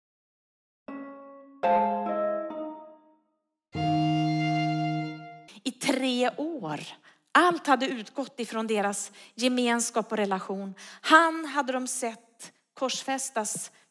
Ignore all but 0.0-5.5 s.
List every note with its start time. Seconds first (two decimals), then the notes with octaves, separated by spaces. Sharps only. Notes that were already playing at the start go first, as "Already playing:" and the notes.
0.88 C#4
1.63 G#3 C5 F5 A5
2.06 E4 D#5
2.50 D#4
3.75 D#3 F5